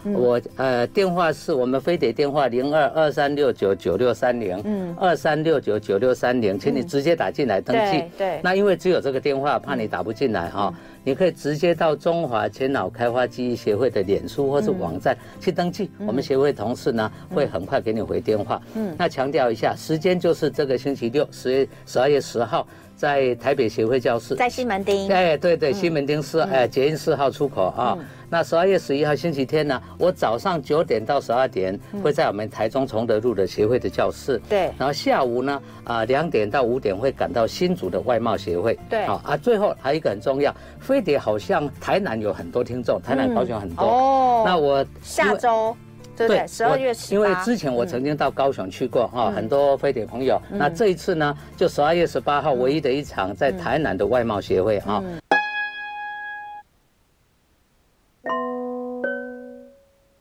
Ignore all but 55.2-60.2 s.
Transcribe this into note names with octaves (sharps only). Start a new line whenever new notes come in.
G#5
B3 E5 C6
C#5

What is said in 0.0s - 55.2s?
我呃电话是我们飞碟电话零二二三六九九六三零，嗯，二三六九九六三零，请你直接打进来登记。对，那因为只有这个电话，怕你打不进来哈。你可以直接到中华前脑开发记忆协会的脸书或是网站去登记，我们协会同事呢会很快给你回电话。嗯，那强调一下，时间就是这个星期六，十月十二月十号。在台北协会教室，在西门町。哎，对对，西门町四哎捷运四号出口啊。那十二月十一号星期天呢，我早上九点到十二点会在我们台中崇德路的协会的教室。对。然后下午呢，啊两点到五点会赶到新竹的外贸协会。对。好啊，最后还有一个很重要，飞碟好像台南有很多听众，台南高雄很多。哦。那我下周。对，十二月十因为之前我曾经到高雄去过哈，很多飞碟朋友。那这一次呢，就十二月十八号唯一的一场在台南的外贸协会哈，